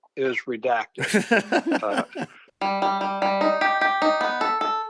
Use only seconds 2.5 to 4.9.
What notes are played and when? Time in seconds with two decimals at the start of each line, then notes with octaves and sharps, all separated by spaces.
2.61 G3
2.82 G3
3.01 G3
3.22 G3
3.41 D#4
3.61 G4
3.81 G4
4.02 D#4
4.21 B3
4.41 A4
4.61 A4